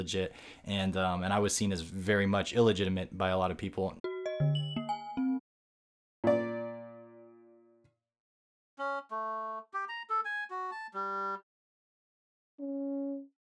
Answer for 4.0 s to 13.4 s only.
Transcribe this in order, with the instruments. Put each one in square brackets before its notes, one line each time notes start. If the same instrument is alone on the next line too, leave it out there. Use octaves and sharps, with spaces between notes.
[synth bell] F#4
D#5
D3
F#7
A#3
G#5
C4
[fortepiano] A#2 D5
[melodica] C#4
A3
G4
A#5
A4
G#5
F#4
A5
G3
[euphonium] C#4